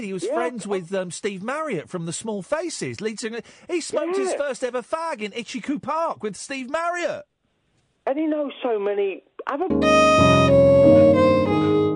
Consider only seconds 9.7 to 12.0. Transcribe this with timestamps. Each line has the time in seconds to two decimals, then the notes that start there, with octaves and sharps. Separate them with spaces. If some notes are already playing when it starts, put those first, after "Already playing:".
Already playing: D#2 D#3 G#3 C#4
9.84 D#5
10.17 F1 F2 C3 G3 C#4
10.50 C#5
10.83 G2 D#3 A#3 D#4
11.16 C5
11.49 G#2 D#3 G#3 D#4 G#4